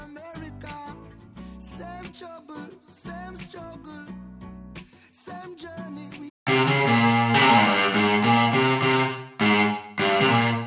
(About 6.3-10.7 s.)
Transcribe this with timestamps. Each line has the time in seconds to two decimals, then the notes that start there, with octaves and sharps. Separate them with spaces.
6.48 C3
6.67 C#3
6.87 A#2
7.34 C#3
7.41 C3
7.49 A#2
7.57 G#2
7.65 G2
7.94 G#2
8.24 A#2
8.53 C3
8.82 C3
9.41 G#2
9.99 G2
10.21 C3
10.29 A#2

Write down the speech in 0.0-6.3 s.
America. Same trouble, same struggle, same journey we